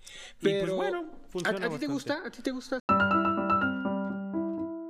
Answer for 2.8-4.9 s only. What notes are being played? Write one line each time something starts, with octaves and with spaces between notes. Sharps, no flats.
G3 E6
F6
E4 E6
E6
G3
E6
C4 F6
G3
G3
E4
E4